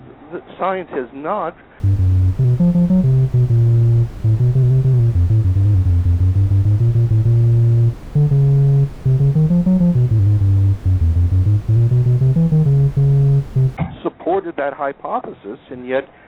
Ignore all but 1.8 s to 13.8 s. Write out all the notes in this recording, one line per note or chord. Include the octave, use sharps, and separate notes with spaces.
G2
F#2
C3
B2
F3
F3
F#3
C3
B2
A#2
A2
B2
C3
B2
C3
C3
B2
A#2
F2
A2
F#2
G2
G#2
F#2
F#2
F2
F2
F#2
G2
G2
G#2
A#2
A#2
A2
A#2
D3
C#3
C3
C#3
D#3
F3
F#3
F3
B2
A2
G2
G#2
G2
F#2
E2
F2
F#2
G#2
A2
A#2
B2
B2
C3
E3
D#3
C#3
C#3
C3